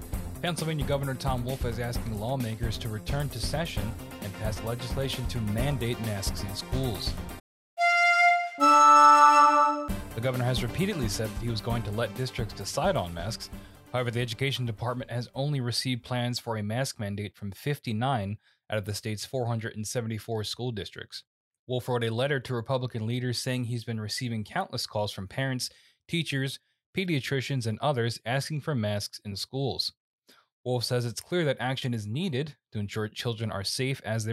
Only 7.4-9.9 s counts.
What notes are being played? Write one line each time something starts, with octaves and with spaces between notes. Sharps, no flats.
F5
D4 E6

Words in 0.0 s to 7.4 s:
Pennsylvania Governor Tom Wolf is asking lawmakers to return to session and pass legislation to mandate masks in schools.